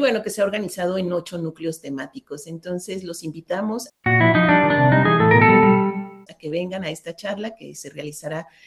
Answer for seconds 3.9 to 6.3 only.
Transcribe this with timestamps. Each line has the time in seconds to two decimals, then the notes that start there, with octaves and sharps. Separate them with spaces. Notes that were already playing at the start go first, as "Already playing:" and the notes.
4.06 A#2 F#4
4.20 F3 E4
4.34 F3 D#4
4.48 G3 D4
4.63 D#3
4.70 D4
4.78 C3
4.92 G3 D#4
5.05 E3 G#4
5.19 A2 A4
5.31 B2 A#4
5.42 A4
5.48 G3
5.63 G3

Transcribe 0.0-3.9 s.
bueno, que se ha organizado en ocho núcleos temáticos. Entonces, los invitamos